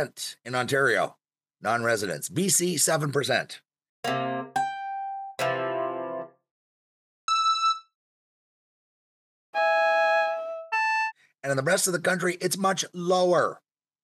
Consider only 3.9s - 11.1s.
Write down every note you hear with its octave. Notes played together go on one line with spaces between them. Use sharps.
C3 A#3
G5
C3 E3 F3
E6
E5 G#5
A5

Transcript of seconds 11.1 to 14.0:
And in the rest of the country, it's much lower,